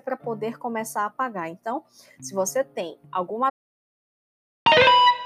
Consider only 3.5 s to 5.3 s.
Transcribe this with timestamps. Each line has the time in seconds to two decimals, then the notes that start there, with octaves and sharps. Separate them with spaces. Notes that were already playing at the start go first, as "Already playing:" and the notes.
4.67 A#5
4.72 D#5
4.77 B4
4.82 C5
4.87 B5